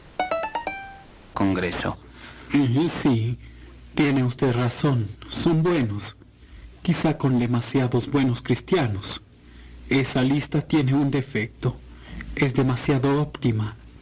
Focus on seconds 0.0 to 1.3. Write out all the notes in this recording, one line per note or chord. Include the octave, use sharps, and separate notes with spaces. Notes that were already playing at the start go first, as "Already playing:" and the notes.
F#5
E5
A5
A#5
G5